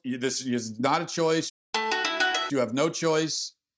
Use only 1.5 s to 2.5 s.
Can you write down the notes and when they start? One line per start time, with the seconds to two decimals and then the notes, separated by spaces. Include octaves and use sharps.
1.74 A3
1.91 F#4
2.05 E4
2.20 F#4
2.34 E5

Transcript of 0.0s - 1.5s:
This is not a choice.